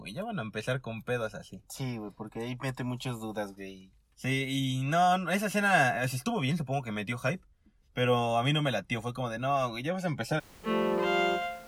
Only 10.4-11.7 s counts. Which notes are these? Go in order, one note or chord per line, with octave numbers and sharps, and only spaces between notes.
F3 G3 A3
C5 F5